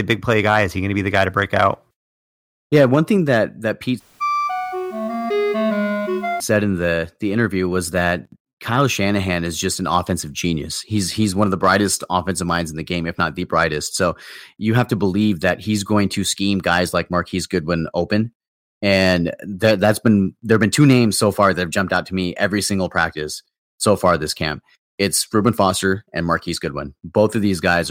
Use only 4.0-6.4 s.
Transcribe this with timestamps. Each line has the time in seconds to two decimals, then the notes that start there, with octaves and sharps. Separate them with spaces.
4.21 D6
4.49 F#5
4.73 F#4
4.92 A3
5.08 A#3
5.30 G#4
5.54 A3
5.71 G#3
6.07 F#4
6.23 F5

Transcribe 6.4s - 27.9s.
said in the the interview was that Kyle Shanahan is just an offensive genius. He's he's one of the brightest offensive minds in the game, if not the brightest. So you have to believe that he's going to scheme guys like Marquise Goodwin open. And that that's been there have been two names so far that have jumped out to me every single practice so far this camp. It's Reuben Foster and Marquise Goodwin. Both of these guys